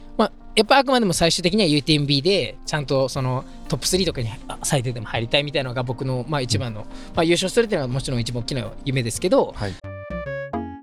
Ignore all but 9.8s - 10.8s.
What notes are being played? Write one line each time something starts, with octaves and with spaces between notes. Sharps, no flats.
G2 D5
B1 F3 D5
C#3 C#5
F2 A#3 C#4 E4 G#4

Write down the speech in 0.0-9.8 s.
まあ、やっぱあくまでも最終的には UTMB でちゃんとそのトップ3とかにあ最低でも入りたいみたいなのが僕のまあ一番の、まあ、優勝するっていうのはもちろん一番大きな夢ですけど、はい。